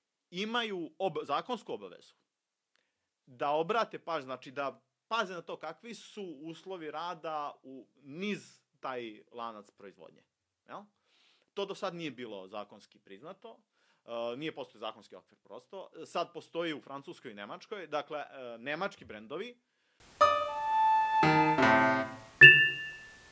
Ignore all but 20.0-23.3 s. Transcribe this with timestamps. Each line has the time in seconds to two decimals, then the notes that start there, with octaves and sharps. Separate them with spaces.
20.21 D5 D#6
20.54 A5
21.23 D#3
21.58 A2 C3
22.41 A6 E7 F7